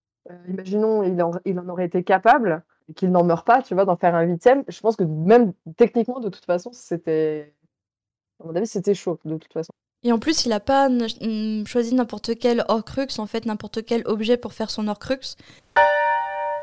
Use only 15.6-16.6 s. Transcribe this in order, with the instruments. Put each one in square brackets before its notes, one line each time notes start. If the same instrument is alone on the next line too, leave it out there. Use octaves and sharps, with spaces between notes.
[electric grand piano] D5 G5 A#5 F#6 A6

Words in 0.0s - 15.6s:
euh, imaginons, il en, il en aurait été capable qu'il n'en meurt pas, tu vois, d'en faire un huitième, je pense que même techniquement, de toute façon, c'était à mon avis, c'était chaud, de toute façon. Et en plus, il n'a pas choisi n'importe quel Horcrux, en fait, n'importe quel objet pour faire son Horcrux.